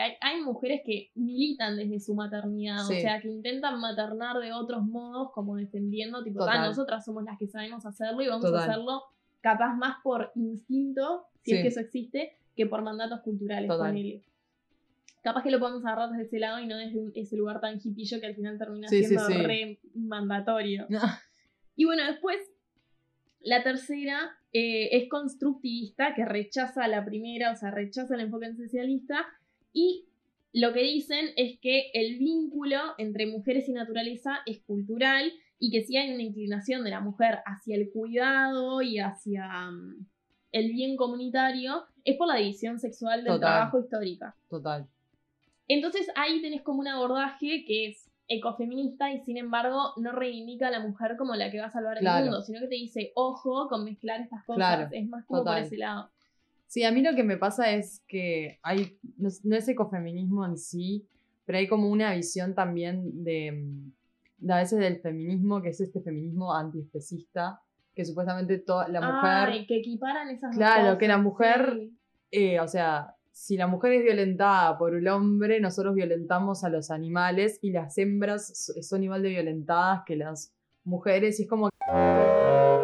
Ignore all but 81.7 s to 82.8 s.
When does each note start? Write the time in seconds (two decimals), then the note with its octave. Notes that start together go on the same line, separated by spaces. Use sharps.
81.81 G5
81.88 F2 C#5 F5
82.03 D#5
82.14 G#3 A#4 C#5
82.31 C#5
82.40 C#3 C5
82.58 A#4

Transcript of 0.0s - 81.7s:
hay, hay mujeres que militan desde su maternidad, Sí. o sea, que intentan maternar de otros modos, como defendiendo, tipo. "Ah, nosotras somos las que sabemos hacerlo y vamos Total. a hacerlo capaz más por instinto, si Sí. es que eso existe, que por mandatos culturales, Total. ponele. Capaz que lo podemos agarrar desde ese lado y no desde ese lugar tan hipillo que al final termina Sí, siendo re mandatorio. Y bueno, después, la tercera eh, es constructivista, que rechaza la primera, o sea, rechaza el enfoque esencialista. Y lo que dicen es que el vínculo entre mujeres y naturaleza es cultural y que si hay una inclinación de la mujer hacia el cuidado y hacia mm, el bien comunitario, es por la división sexual del Total. trabajo histórica. Total. Entonces ahí tenés como un abordaje que es ecofeminista y sin embargo no reivindica a la mujer como la que va a salvar Claro. el mundo, sino que te dice, ojo con mezclar estas cosas. Claro, es más como total. por ese lado. Sí, a mí lo que me pasa es que hay, no, es- no es ecofeminismo en sí, pero hay como una visión también de, mm, de a veces del feminismo, que es este feminismo antiespecista, que supuestamente toda la mujer, Ay, que equiparan esas Claro, cosas, que la mujer- sí. eh, o sea, si la mujer es violentada por el hombre, nosotros violentamos a los animales y las hembras so- son igual de violentadas que las mujeres y es como